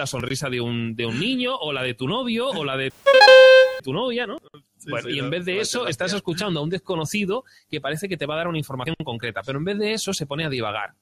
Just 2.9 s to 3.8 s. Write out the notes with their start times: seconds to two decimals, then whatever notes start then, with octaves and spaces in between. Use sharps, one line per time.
3.07 C#5
3.14 C5
3.21 G#5
3.27 C5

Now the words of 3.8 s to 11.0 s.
tu novia, ¿no? Bueno, y en vez de eso estás escuchando a un desconocido que parece que te va a dar una información concreta, pero en vez de eso se pone a divagar,